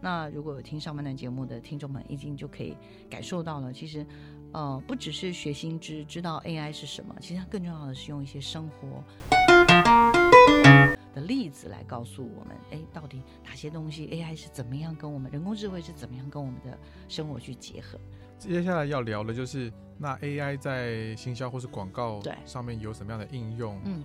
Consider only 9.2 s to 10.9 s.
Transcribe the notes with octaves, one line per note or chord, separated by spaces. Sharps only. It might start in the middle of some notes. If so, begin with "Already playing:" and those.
F#5
F4
F3
A#3
F4
B4
D4
C#3